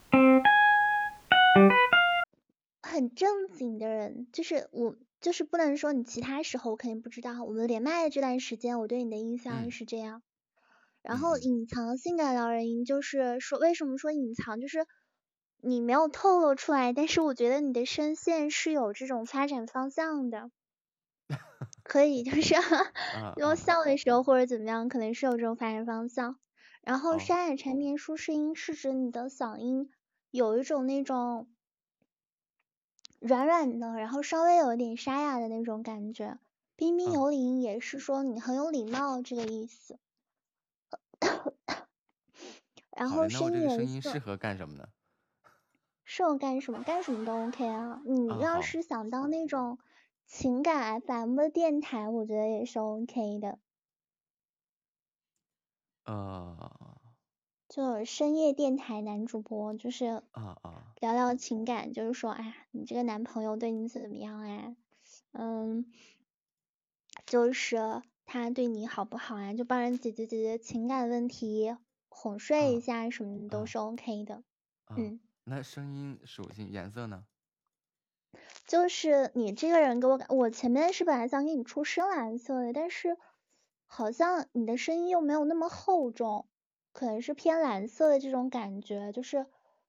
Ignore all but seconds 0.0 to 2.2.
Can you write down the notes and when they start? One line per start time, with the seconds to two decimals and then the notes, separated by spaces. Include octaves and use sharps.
0.14 C4
0.45 G#5
1.32 F#5
1.56 G3
1.70 B4
1.93 F5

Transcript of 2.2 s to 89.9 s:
很正经的人，就是我就是不能说你其他时候我肯定不知道，我们连麦的这段时间我对你的印象嗯是这样。然后隐藏性感撩人音就是说为什么说隐藏，就是你没有透露出来，但是我觉得你的声线是有这种发展方向的，可以就是啊如果啊笑的时候或者怎么样，可能是有这种发展方向。然后哦沙哑缠绵舒适音是指你的嗓音有一种那种软软的，然后稍微有一点沙哑的那种感觉。彬彬嗯有礼音也是说你很有礼貌这个意思。然后声音适合干什么呢？适合干什么？干什么都 OK 啊。你要是想当那种 情感 FM 的电台，我觉得也是 OK 的。呃就深夜电台男主播，就是啊啊聊聊情感，就是说，哎呀，你这个男朋友对你怎么样啊？嗯，就是他对你好不好啊？就帮人解决解决情感问题，哄睡一啊下什么的都啊是 OK 的。啊，嗯，那声音属性颜色呢？就是你这个人给我感，我前面是本来想给你出深蓝色的，但是好像你的声音又没有那么厚重，可能是偏蓝色的这种感觉，就是